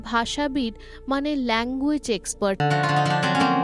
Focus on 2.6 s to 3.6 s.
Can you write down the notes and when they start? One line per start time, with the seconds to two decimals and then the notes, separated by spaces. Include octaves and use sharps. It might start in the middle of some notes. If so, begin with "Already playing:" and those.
Already playing: D3
2.70 F3 F#4
2.83 F4
2.89 D3
2.96 D#4
3.05 F3 D4
3.23 F#3 C4
3.35 C#4
3.40 A#3 C4